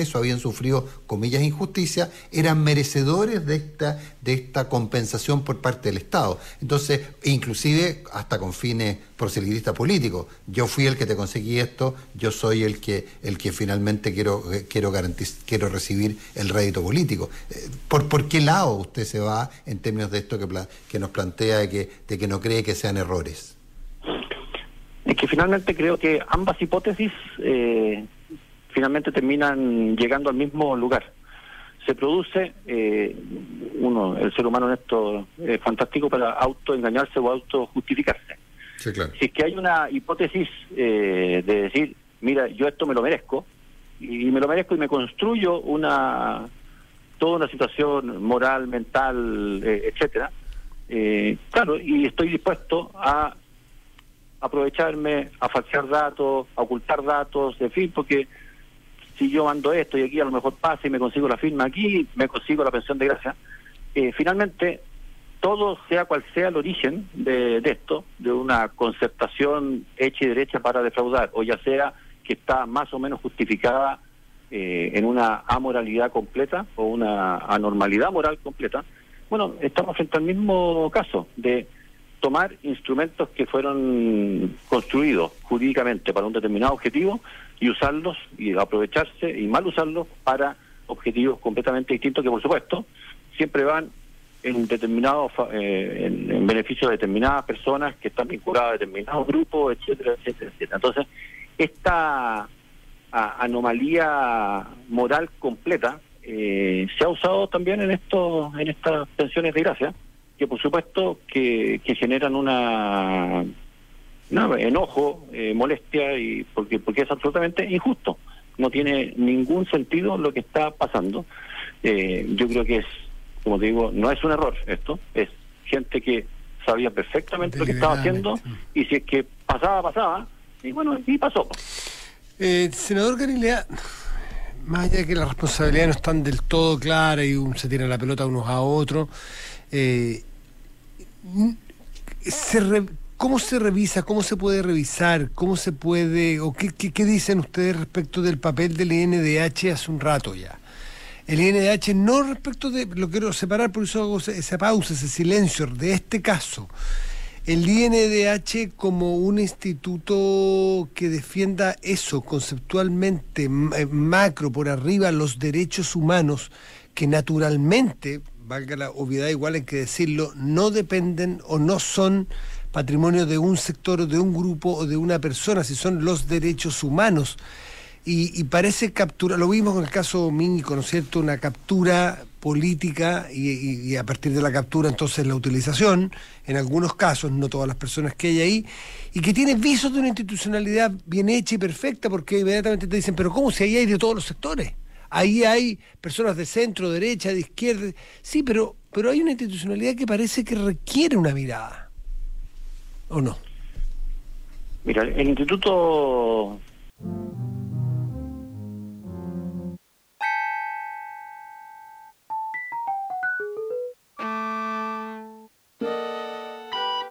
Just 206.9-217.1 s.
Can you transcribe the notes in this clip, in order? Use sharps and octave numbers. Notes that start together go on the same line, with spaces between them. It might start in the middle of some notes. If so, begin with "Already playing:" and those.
G1 F3 A3
G2 B2 G3
B2 D#3
D2 C4
G#2
F2 F3 F#3
G#5 A5 G6 B6 C#7
A5
B6
A#5
G5
F#5
F#6
G#4
A4
B4
A3 D6
A#3 A4 D5 D#5 F#5
G4 B4 B5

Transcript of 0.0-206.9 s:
eso habían sufrido, comillas, injusticia, eran merecedores de esta, de esta compensación por parte del Estado. Entonces, inclusive hasta con fines proselitistas políticos. Yo fui el que te conseguí esto, yo soy el que, el que finalmente quiero, eh, quiero, garantiz- quiero recibir el rédito político. Eh, ¿Por, ¿Por qué lado usted se va en términos de esto que, que nos plantea de que, de que no cree que sean errores? Es que finalmente creo que ambas hipótesis eh, finalmente terminan llegando al mismo lugar. Se produce, eh, uno, el ser humano en esto es fantástico para autoengañarse o autojustificarse. Sí, claro. Si es que hay una hipótesis eh, de decir, mira, yo esto me lo merezco, y me lo merezco y me construyo una toda una situación moral, mental, eh, etcétera, eh, claro, y estoy dispuesto a aprovecharme, a falsear datos, a ocultar datos, en fin, porque si yo mando esto y aquí a lo mejor pasa y me consigo la firma aquí, me consigo la pensión de gracia, eh, finalmente todo sea cual sea el origen de, de esto, de una concertación hecha y derecha para defraudar, o ya sea que está más o menos justificada eh, en una amoralidad completa o una anormalidad moral completa, bueno, estamos frente al mismo caso de tomar instrumentos que fueron construidos jurídicamente para un determinado objetivo y usarlos y aprovecharse y mal usarlos para objetivos completamente distintos que por supuesto siempre van en determinados eh, en, en, beneficio de determinadas personas que están vinculadas a determinados grupos, etcétera, etcétera, etcétera. Entonces, esta a, anomalía moral completa eh, se ha usado también en esto, en estas pensiones de gracia, que por supuesto que, que generan una no, enojo, eh, molestia y porque porque es absolutamente injusto. No tiene ningún sentido lo que está pasando. Eh, yo creo que es, como te digo, no es un error esto, es gente que sabía perfectamente lo que estaba haciendo y si es que pasaba, pasaba, y bueno, y pasó. Eh, senador Garilea, más allá de que las responsabilidades no están del todo claras y un, se tiran la pelota unos a otros, eh, ¿cómo se revisa? ¿Cómo se puede revisar? ¿Cómo se puede, o qué, qué, qué dicen ustedes respecto del papel del INDH hace un rato ya? El INDH no respecto de, lo quiero separar, por eso hago esa pausa, ese silencio de este caso el INDH como un instituto que defienda eso conceptualmente, macro, por arriba, los derechos humanos, que naturalmente, valga la obviedad igual hay que decirlo, no dependen o no son patrimonio de un sector o de un grupo o de una persona, si son los derechos humanos. Y, parece captura, lo vimos en el caso Mínico, ¿no es cierto? Una captura política y, y, y, a partir de la captura entonces la utilización, en algunos casos, no todas las personas que hay ahí, y que tiene visos de una institucionalidad bien hecha y perfecta, porque inmediatamente te dicen, pero ¿cómo si ahí hay de todos los sectores? Ahí hay personas de centro, derecha, de izquierda, sí, pero, pero hay una institucionalidad que parece que requiere una mirada, ¿o no? Mira, el Instituto